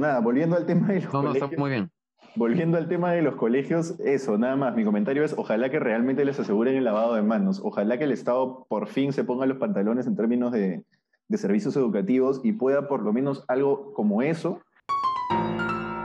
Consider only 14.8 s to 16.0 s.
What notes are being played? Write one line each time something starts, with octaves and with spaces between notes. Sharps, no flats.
C#6
C6
B5
A1 A2 F3 A#5
F6
E6